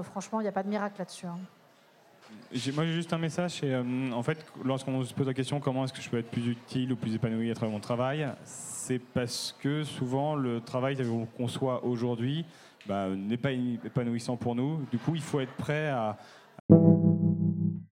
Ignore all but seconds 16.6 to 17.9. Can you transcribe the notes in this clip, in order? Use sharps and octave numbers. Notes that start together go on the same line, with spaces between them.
G#2 E3 G3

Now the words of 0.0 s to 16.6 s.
Franchement, il n'y a pas de miracle là-dessus. Hein. Moi, j'ai juste un message. Euh, en fait, lorsqu'on se pose la question comment est-ce que je peux être plus utile ou plus épanoui à travers mon travail, c'est parce que souvent le travail qu'on conçoit aujourd'hui bah, n'est pas épanouissant pour nous. Du coup, il faut être prêt à,